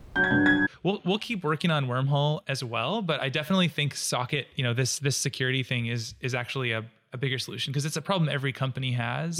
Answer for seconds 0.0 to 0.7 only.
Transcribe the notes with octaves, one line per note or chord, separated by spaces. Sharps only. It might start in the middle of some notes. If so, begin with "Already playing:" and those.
F#3 G6
G#6
G2 G6
G#6